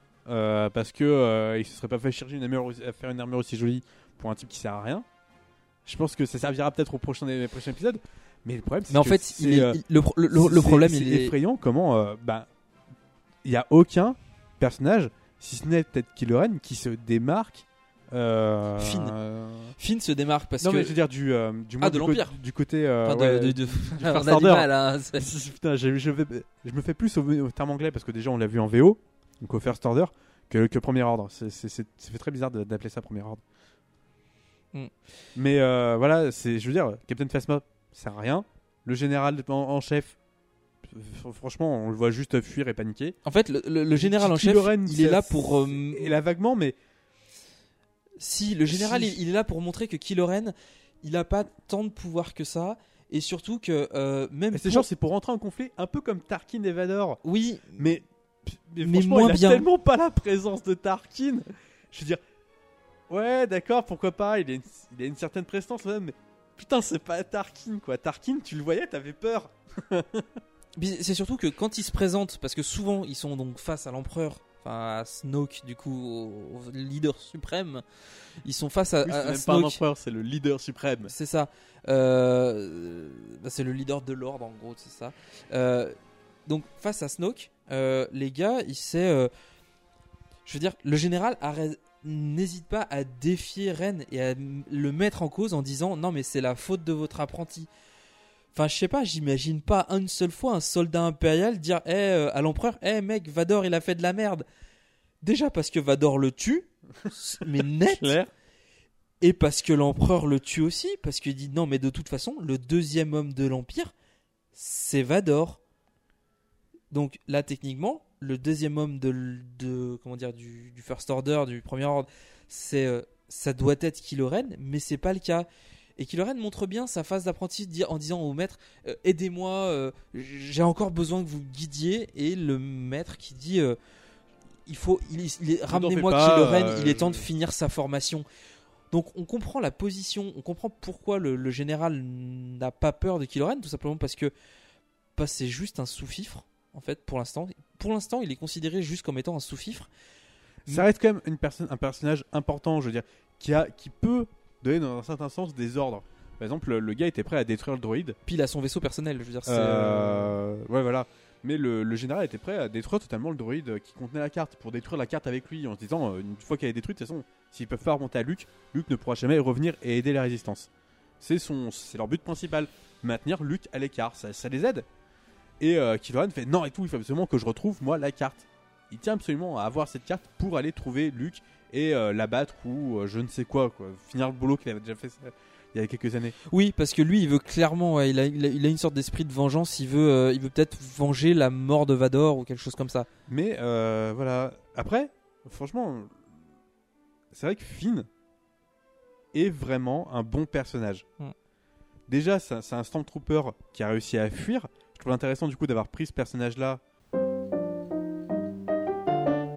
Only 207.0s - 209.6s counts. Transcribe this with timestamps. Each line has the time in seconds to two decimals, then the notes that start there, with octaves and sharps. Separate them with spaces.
207.13 G2 C4 C5
207.52 F3 D4 D5
207.90 F3 D#4 D#5
208.29 G2 D#4 D#5
208.68 G3 D#4 D#5
208.87 G4 G5
209.07 D3 F4 F5
209.26 D4 D5